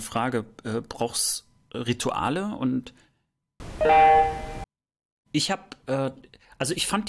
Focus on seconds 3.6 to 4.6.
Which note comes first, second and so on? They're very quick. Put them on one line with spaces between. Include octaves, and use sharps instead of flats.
D#5 A#4 G5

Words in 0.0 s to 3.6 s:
Frage, äh, brauchst Rituale und